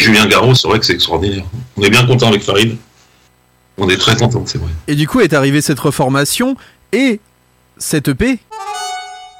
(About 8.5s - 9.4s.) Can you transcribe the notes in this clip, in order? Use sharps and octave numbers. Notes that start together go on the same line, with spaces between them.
A4
G4
G#4
F#5